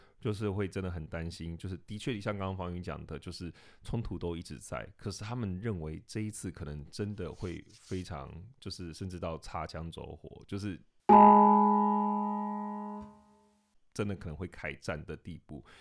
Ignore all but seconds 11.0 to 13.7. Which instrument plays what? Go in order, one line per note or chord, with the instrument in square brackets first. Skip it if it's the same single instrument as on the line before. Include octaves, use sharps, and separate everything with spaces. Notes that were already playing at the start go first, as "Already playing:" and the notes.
[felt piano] G#3 D#5 [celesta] G#5 A5 B5